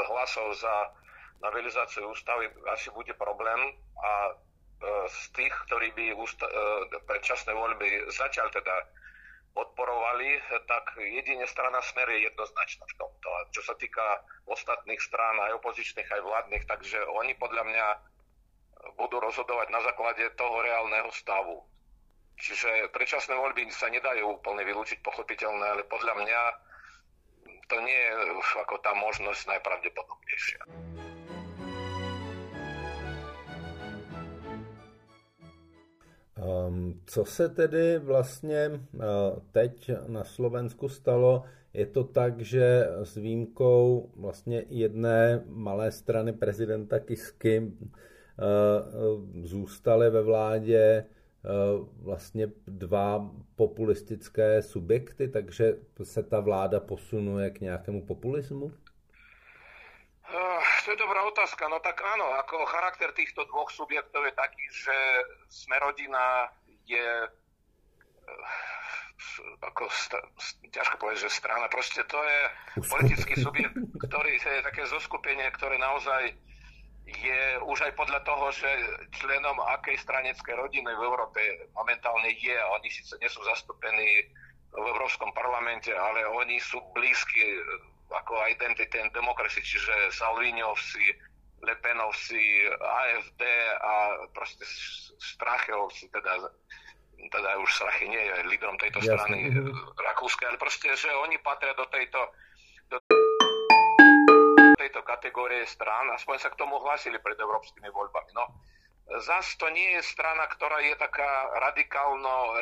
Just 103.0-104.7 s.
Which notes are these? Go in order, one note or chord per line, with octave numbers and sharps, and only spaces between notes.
A4
C#6
A5
D4
A4
D4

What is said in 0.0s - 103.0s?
hlasov za novelizáciu ústavy asi bude problém a eh, z tých, ktorí by ústa- eh, predčasné voľby zatiaľ teda podporovali, tak jedine strana Smer je jednoznačná v tomto. Čo sa týka ostatných strán, aj opozičných, aj vládnych, takže oni podľa mňa budú rozhodovať na základe toho reálneho stavu. Čiže predčasné voľby sa nedajú úplne vylúčiť, pochopiteľné, ale podľa mňa to nie je ako tá možnosť najpravdepodobnejšia. Um, co se tedy vlastně uh, teď na Slovensku stalo? Je to tak, že s výjimkou vlastně jedné malé strany prezidenta Kisky uh, zůstaly ve vládě Eh, vlastně dva populistické subjekty, takže se ta vláda posunuje k nějakému populismu? Uh, to je dobrá otázka. No tak áno, ako charakter týchto dvoch subjektov je taký, že Smerodina je uh, ako sta, ťažko povedať, že strana. Proste to je politický subjekt, ktorý je také zoskupenie, ktoré naozaj je už aj podľa toho, že členom akej straneckej rodiny v Európe momentálne je, oni síce nie sú zastúpení v Európskom parlamente, ale oni sú blízki eh, ako Identity and Democracy, čiže Salviniovci, Lepenovci, AFD a proste Strachovci, teda, teda už Strachy nie je lídrom tejto Jasne. strany Rakúskej, ale proste, že oni patria do tejto, do